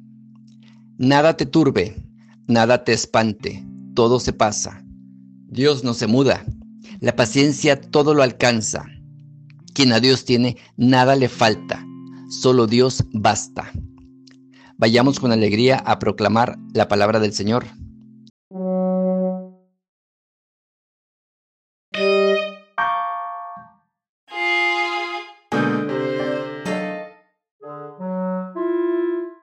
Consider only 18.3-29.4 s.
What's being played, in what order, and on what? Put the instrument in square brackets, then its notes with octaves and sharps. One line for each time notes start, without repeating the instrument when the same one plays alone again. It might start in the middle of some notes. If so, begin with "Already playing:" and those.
[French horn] F#3
[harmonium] G3 [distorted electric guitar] D#5
[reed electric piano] F5 A5 A#5 C#6 D6 G6
[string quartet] F4 G#4
[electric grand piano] B2 G#3 A#3 [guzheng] D3 [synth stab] G#5 D#6 G6
[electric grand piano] C3 [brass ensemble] C5
[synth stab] C4 D5
[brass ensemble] E2 D#3 A3 [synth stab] F#3 D4 [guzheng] A4 D#5 F5
[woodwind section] D3 G#4
F#3
E4 F4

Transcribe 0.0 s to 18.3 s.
Nada te turbe, nada te espante, todo se pasa. Dios no se muda, la paciencia todo lo alcanza. Quien a Dios tiene, nada le falta, solo Dios basta. Vayamos con alegría a proclamar la palabra del Señor